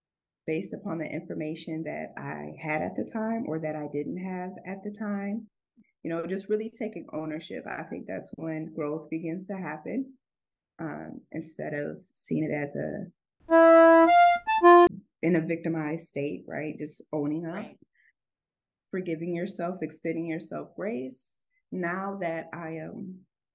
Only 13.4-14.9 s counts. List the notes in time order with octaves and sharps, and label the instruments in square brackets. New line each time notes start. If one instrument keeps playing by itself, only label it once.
[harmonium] E4
F5
A5
F4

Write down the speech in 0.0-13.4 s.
based upon the information that I had at the time or that I didn't have at the time. You know, just really taking ownership. I think that's when growth begins to happen. Um, instead of seeing it as a